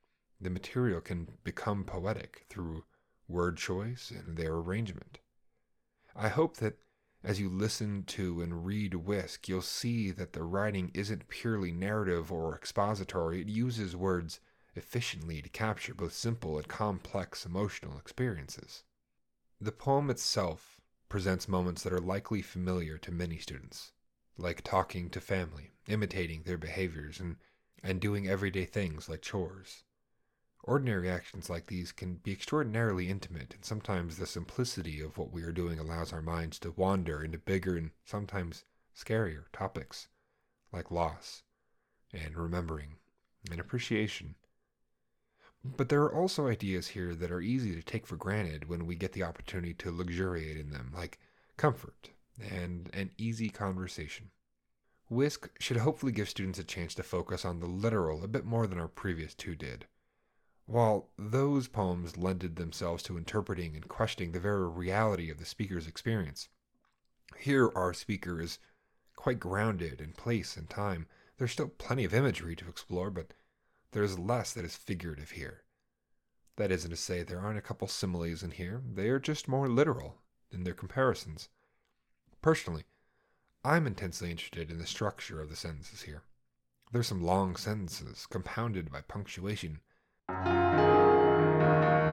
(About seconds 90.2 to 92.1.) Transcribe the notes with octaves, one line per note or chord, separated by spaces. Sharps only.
F#2
F4
F#2
D#3
G#4
D#3
D#3
D#3
D#2
D#2